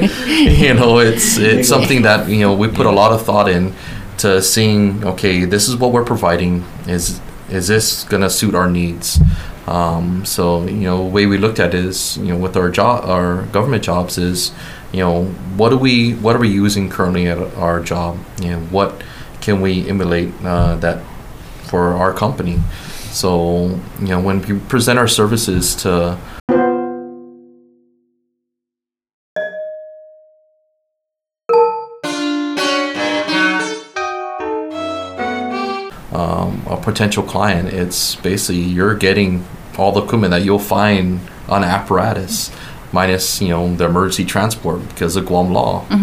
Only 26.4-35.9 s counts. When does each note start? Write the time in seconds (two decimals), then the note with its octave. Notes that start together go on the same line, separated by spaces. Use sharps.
26.49 B3 F4 C5
29.36 D#5
31.49 A#4 A5
32.04 D4 F4
32.57 C#4 D4 F#4
32.95 G2 A#2
33.28 F#3 D#4
33.59 A4
33.96 F#4 D#5 G5 D#6
34.40 D#4 A4
34.72 F#2 E5
35.18 A3 B3 F#4 F#5
35.51 G4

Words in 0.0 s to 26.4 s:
you know, it's it's something that you know we put a lot of thought in to seeing. Okay, this is what we're providing. Is is this gonna suit our needs? Um, so you know, the way we looked at is you know with our job, our government jobs is you know what do we what are we using currently at our job? You know what can we emulate uh, that for our company? So you know when we present our services to